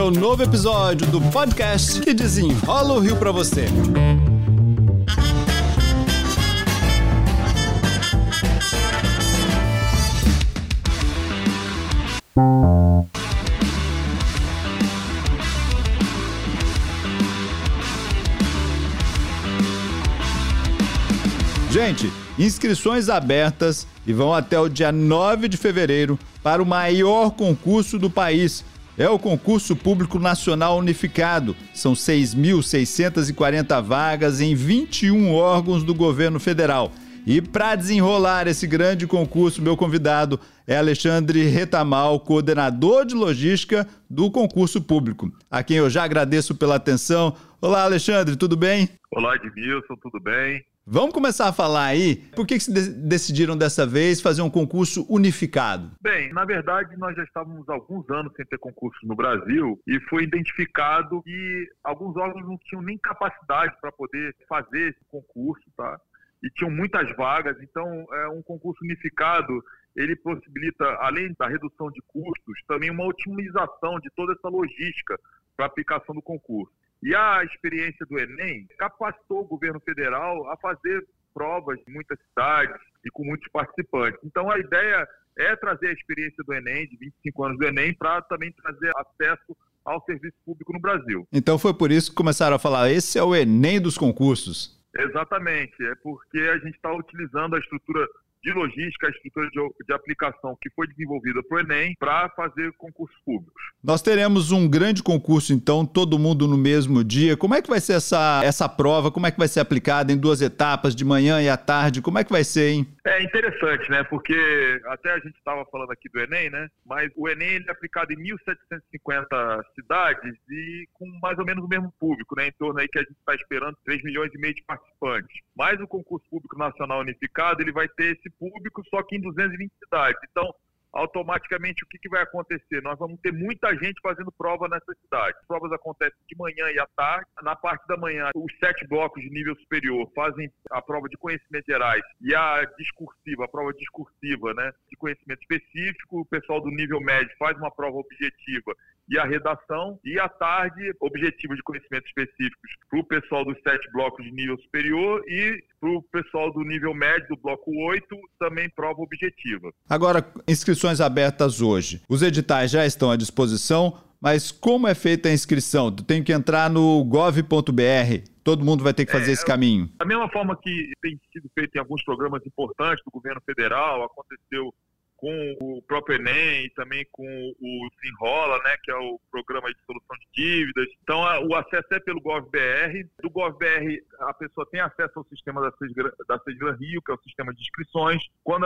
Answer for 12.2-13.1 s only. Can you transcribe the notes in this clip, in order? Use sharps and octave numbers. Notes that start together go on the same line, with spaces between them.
C3
F2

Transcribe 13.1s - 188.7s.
Gente, inscrições abertas e vão até o dia 9 de fevereiro para o maior concurso do país. É o Concurso Público Nacional Unificado. São 6.640 vagas em 21 órgãos do governo federal. E para desenrolar esse grande concurso, meu convidado é Alexandre Retamal, coordenador de logística do concurso público, a quem eu já agradeço pela atenção. Olá, Alexandre, tudo bem? Olá, Edmilson, tudo bem? Vamos começar a falar aí. Por que, que se decidiram dessa vez fazer um concurso unificado? Bem, na verdade, nós já estávamos alguns anos sem ter concurso no Brasil e foi identificado que alguns órgãos não tinham nem capacidade para poder fazer esse concurso, tá? E tinham muitas vagas. Então, é um concurso unificado ele possibilita, além da redução de custos, também uma otimização de toda essa logística para a aplicação do concurso. E a experiência do Enem capacitou o governo federal a fazer provas em muitas cidades e com muitos participantes. Então a ideia é trazer a experiência do Enem, de 25 anos do Enem, para também trazer acesso ao serviço público no Brasil. Então foi por isso que começaram a falar: esse é o Enem dos concursos. Exatamente, é porque a gente está utilizando a estrutura de logística, a estrutura de, de aplicação que foi desenvolvida para o Enem para fazer concursos públicos. Nós teremos um grande concurso, então, todo mundo no mesmo dia. Como é que vai ser essa, essa prova? Como é que vai ser aplicada em duas etapas, de manhã e à tarde? Como é que vai ser, hein? É interessante, né? Porque até a gente estava falando aqui do Enem, né? Mas o Enem é aplicado em 1.750 cidades e com mais ou menos o mesmo público, né? Em torno aí que a gente está esperando 3 milhões e meio de participantes. Mas o concurso público nacional unificado, ele vai ter esse público só que em 220 cidades. Então, automaticamente o que, que, vai acontecer? Nós vamos ter muita gente fazendo prova nessa cidade. As provas acontecem de manhã e à tarde. Na parte da manhã, os sete blocos de nível superior fazem a prova de conhecimentos gerais e a discursiva, a prova discursiva, né, de conhecimento específico. O pessoal do nível médio faz uma prova objetiva e a redação, e à tarde, objetivo de conhecimentos específicos para o pessoal dos sete blocos de nível superior e para o pessoal do nível médio, do bloco 8, também prova objetiva. Agora, inscrições abertas hoje. Os editais já estão à disposição, mas como é feita a inscrição? Tem que entrar no gov.br. Todo mundo vai ter que fazer é, esse caminho. Da mesma forma que tem sido feito em alguns programas importantes do governo federal, aconteceu com o próprio Enem e também com o Desenrola, né, que é o programa de solução de dívidas. Então, o acesso é pelo GovBR. Do GovBR, a pessoa tem acesso ao sistema da SESGRAN, da SESGRAN Rio, que é o sistema de inscrições. Quando